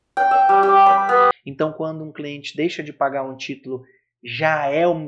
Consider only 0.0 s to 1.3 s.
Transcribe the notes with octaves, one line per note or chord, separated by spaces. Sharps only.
G5
E5
G3
G4
B5
B3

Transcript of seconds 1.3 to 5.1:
Então, quando um cliente deixa de pagar um título, já é um.